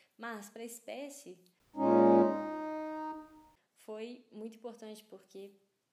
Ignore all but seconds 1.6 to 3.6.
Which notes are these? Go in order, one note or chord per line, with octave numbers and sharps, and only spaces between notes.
A#2 G#3 C#4 D#4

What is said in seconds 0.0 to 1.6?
mas para a espécie